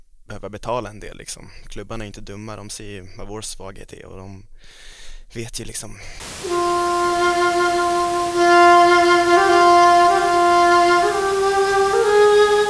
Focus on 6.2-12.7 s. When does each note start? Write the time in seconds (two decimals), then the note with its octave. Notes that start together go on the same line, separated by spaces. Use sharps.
6.44 G4
6.48 F4
8.33 F4
9.25 F4
9.37 G4
9.49 F4
10.09 G4
10.18 F4
11.03 G#4
11.11 G4
11.93 A#4
12.03 G#4